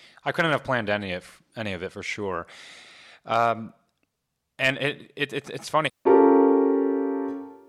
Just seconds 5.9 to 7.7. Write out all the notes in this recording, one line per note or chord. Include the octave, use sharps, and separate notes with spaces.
C#4 F4 G4 A4 A#4